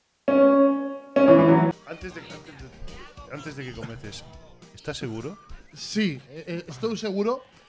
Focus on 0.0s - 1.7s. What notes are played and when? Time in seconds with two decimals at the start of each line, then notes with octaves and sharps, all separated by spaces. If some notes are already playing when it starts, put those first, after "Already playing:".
0.28 C#4
1.16 C#4
1.28 E3
1.39 E3
1.49 F#3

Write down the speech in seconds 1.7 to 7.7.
Antes de, antes de, antes de que comeces, ¿estás seguro? Sí, eh, eh, estou seguro